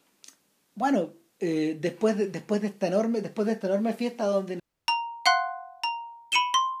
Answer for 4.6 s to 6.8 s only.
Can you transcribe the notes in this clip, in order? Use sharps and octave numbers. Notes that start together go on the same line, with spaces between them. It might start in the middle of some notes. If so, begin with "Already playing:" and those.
A#5
F5 F#5 C6 F#6
A#5
B5 C#7 D#7 E7 G7
C6